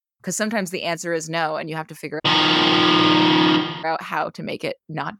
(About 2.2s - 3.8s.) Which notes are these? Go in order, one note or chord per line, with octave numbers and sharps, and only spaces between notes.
D#3 F3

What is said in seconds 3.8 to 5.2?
out how to make it not